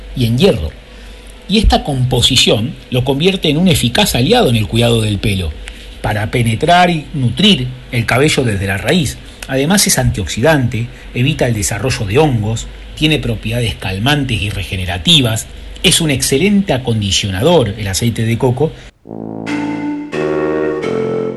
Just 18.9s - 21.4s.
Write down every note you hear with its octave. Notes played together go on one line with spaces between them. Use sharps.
A1
D4
D#2 F#4
F1 A4